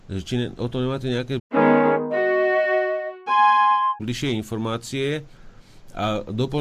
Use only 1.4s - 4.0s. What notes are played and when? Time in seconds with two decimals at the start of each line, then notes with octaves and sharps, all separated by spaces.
1.52 D#3 G#3 B3 C#4
2.10 F#4 D#5
3.28 G#5 C6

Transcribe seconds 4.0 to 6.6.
bližšie informácie. A